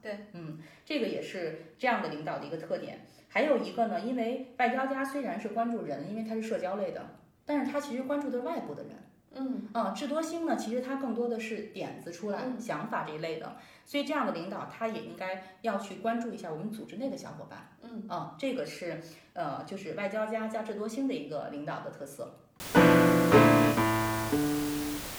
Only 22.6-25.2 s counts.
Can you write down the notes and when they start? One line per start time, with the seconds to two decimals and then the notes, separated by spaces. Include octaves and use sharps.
22.75 B2 E3 F3 D4 B4
23.32 A#2 D3 A3 E4 C5
23.77 A2
24.32 D3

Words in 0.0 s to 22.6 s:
对，嗯，这个也是这样的领导的一个特点。还有一个呢，因为外交家虽然是关注人，因为他是社交类的，但是他其实关注的是外部的人。嗯啊，智多星呢，其实它更多的是点子出来、想法这一类的，所以这样的领导他也应该要去关注一下我们组织内的小伙伴。嗯啊，这个是呃，就是外交家加智多星的一个领导的特色。